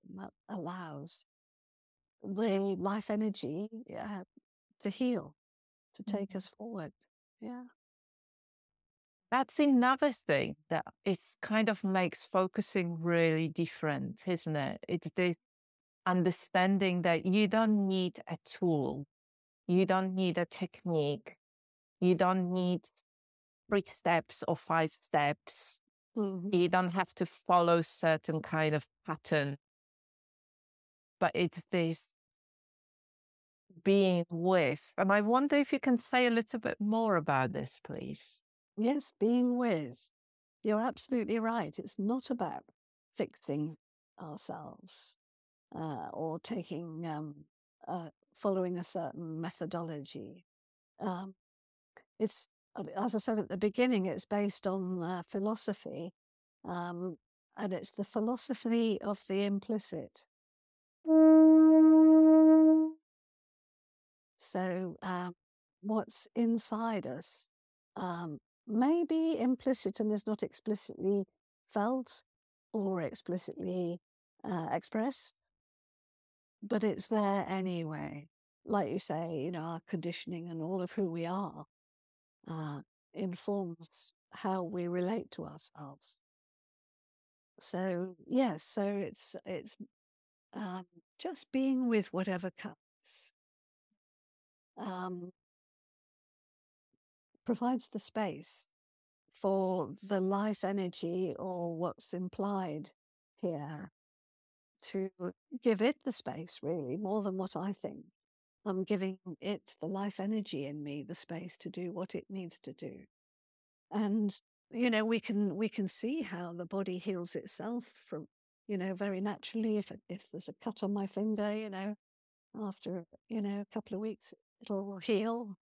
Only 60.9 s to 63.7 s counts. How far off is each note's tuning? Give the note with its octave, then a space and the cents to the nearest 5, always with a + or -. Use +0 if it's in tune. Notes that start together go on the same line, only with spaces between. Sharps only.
D#4 +25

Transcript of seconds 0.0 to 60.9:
And that allows the life energy yeah, to heal, to take mm-hmm. us forward. Yeah. That's another thing that that is kind of makes focusing really different, isn't it? It's this understanding that you don't need a tool, you don't need a technique, you don't need three steps or five steps. Mm-hmm. You don't have to follow certain kind of pattern. But it's this being with. And I wonder if you can say a little bit more about this, please. Yes, being with. You're absolutely right. It's not about fixing ourselves uh, or taking, um, uh, following a certain methodology. Um, it's as I said at the beginning, it's based on uh, philosophy, um, and it's the philosophy of the implicit.